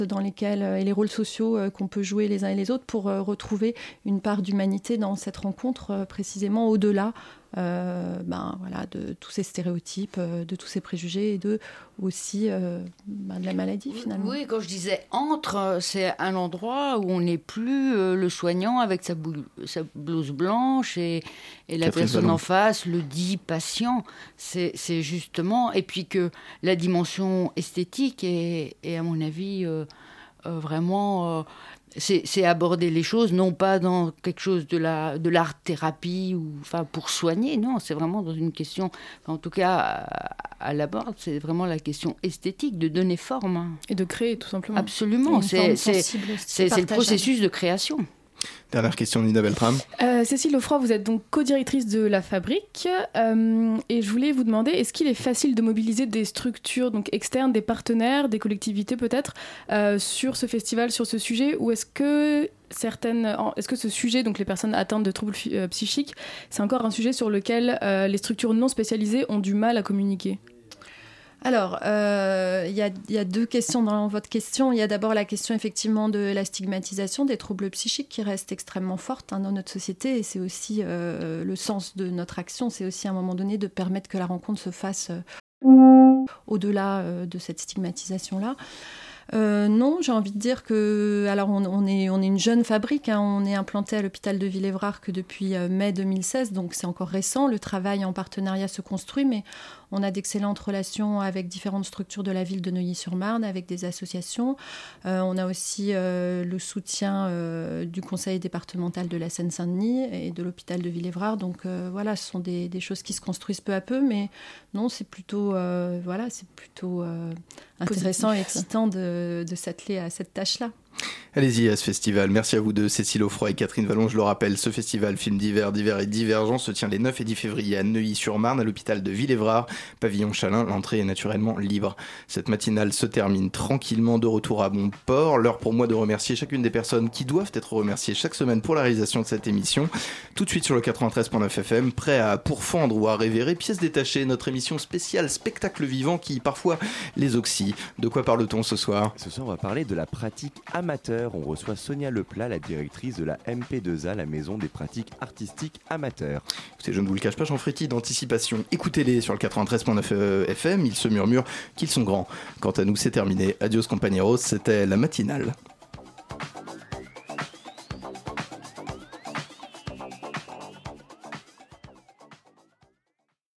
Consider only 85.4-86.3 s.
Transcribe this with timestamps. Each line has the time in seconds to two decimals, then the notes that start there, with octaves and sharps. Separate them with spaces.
85.64 C4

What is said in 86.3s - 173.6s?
au-delà de cette stigmatisation-là. Non, j'ai envie de dire que, alors on, est, une jeune fabrique, hein. on est implanté à l'hôpital de Villévrard que depuis mai 2016, donc c'est encore récent. Le travail en partenariat se construit, mais on a d'excellentes relations avec différentes structures de la ville de Neuilly-sur-Marne, avec des associations. Euh, on a aussi le soutien du conseil départemental de la Seine-Saint-Denis et de l'hôpital de Villévrard. Donc voilà, ce sont des, des, choses qui se construisent peu à peu, mais non, c'est plutôt, voilà, c'est plutôt intéressant et excitant de, de s'atteler à cette tâche-là. Allez-y à ce festival. Merci à vous deux, Cécile Offroy et Catherine Vallon. Je le rappelle, ce festival film d'hiver, d'hiver et divergent se tient les 9 et 10 février à Neuilly-sur-Marne, à l'hôpital de Villévrard, pavillon Chalin. L'entrée est naturellement libre. Cette matinale se termine tranquillement de retour à bon port. L'heure pour moi de remercier chacune des personnes qui doivent être remerciées chaque semaine pour la réalisation de cette émission. Tout de suite sur le 93.9 FM, prêt à pourfendre ou à révérer pièces détachées, notre émission spéciale spectacle vivant qui parfois les oxy. De quoi parle-t-on ce soir? Ce soir, on va parler de la pratique amateur on reçoit Sonia Leplat, la directrice de la MP2A, la maison des pratiques artistiques amateurs. Je ne vous le cache pas, j'en ferai d'anticipation. Écoutez-les sur le 93.9 FM, ils se murmurent qu'ils sont grands. Quant à nous, c'est terminé. Adios compañeros, c'était la matinale.